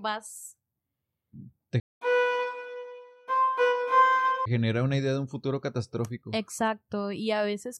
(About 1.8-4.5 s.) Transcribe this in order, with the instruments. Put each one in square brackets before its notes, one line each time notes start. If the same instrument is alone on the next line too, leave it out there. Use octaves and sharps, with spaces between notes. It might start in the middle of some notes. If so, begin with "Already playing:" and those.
[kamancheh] B4
C5
B4
C5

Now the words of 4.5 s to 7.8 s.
genera una idea de un futuro catastrófico. Exacto, y a veces